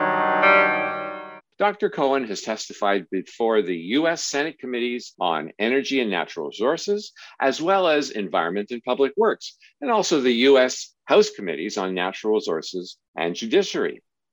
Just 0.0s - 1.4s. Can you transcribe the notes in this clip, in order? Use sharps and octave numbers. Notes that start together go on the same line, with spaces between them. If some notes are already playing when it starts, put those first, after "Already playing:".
Already playing: G2 D#3 F#3
G3